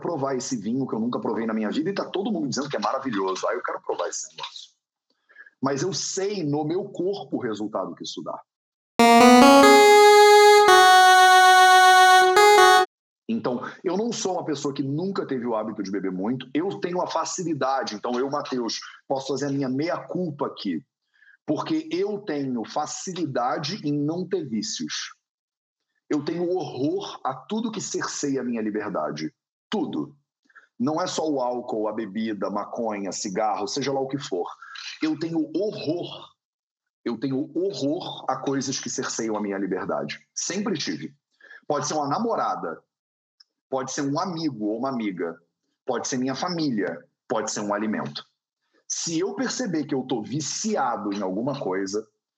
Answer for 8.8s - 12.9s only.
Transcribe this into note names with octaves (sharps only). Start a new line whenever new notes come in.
A#3
B3
C#4
G#4
F#4
G#4
F#4